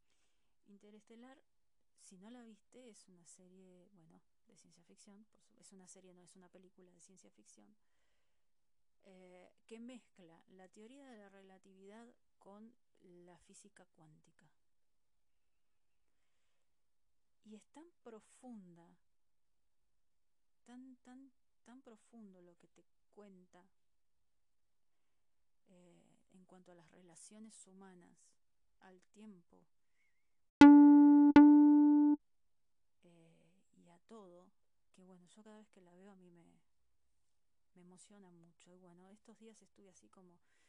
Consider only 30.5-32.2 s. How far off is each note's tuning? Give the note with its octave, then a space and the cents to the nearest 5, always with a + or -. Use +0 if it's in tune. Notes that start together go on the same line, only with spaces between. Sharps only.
D4 -20
D4 +5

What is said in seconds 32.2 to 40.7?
eh, y a todo, que bueno, yo cada vez que la veo a mí me, me emociona mucho. Y bueno, estos días estuve así como,